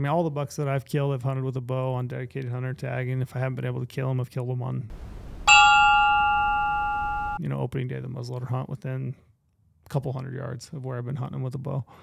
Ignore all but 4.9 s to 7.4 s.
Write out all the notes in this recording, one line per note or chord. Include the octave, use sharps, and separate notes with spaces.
G#5 D6 F6 E7 F7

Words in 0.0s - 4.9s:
I mean, all the bucks that I've killed, I've hunted with a bow on dedicated hunter tag, and if I haven't been able to kill them, I've killed them on,